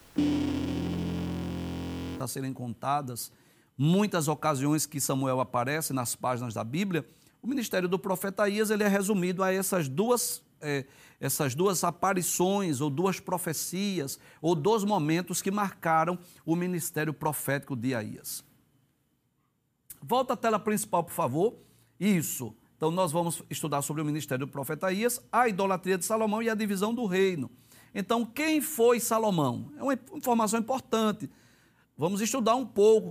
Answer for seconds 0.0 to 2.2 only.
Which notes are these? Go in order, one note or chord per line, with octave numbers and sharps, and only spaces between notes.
F1 F2 F3 D4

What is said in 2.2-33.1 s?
a serem contadas, muitas ocasiões que Samuel aparece nas páginas da Bíblia, o ministério do profeta Ias ele é resumido a essas duas, é, essas duas aparições, ou duas profecias, ou dois momentos que marcaram o ministério profético de Aías. Volta à tela principal, por favor. Isso. Então, nós vamos estudar sobre o ministério do profeta Ias, a idolatria de Salomão e a divisão do reino. Então, quem foi Salomão? É uma informação importante. Vamos estudar um pouco